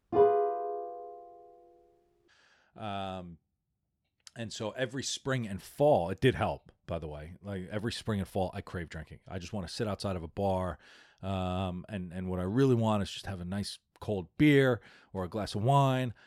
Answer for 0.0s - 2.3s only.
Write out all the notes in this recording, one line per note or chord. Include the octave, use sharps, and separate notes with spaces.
F4 G4 G#4 B4